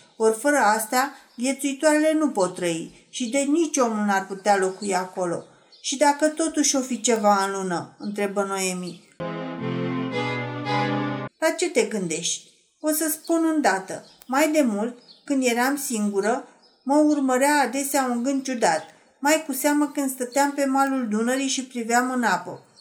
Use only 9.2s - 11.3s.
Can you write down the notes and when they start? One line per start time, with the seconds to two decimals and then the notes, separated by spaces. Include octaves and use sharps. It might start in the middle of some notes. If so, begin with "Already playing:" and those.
Already playing: E3 G#3 C4
9.58 C3 F3 A3 C4
10.12 B2 B3 D4 G#4 B4
10.65 C3 G#3 D4 G#4 B4